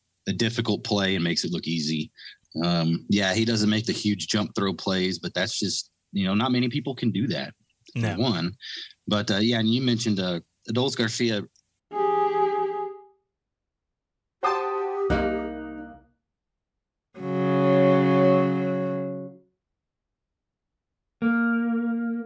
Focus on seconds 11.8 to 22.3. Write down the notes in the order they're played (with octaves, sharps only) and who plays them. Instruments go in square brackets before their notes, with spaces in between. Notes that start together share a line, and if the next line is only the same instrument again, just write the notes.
[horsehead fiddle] G4 G#4
[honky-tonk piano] F#4 G5 D#6 [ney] G4 [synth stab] C5 A5
[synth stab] C2 A#3 [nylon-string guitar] D#4 [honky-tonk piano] F#6
[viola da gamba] C#3 F#3
[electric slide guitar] A#3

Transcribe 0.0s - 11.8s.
a difficult play, and makes it look easy. Um, yeah, he doesn't make the huge jump throw plays, but that's just you know not many people can do that. No. One, but uh, yeah, and you mentioned uh, Adolis Garcia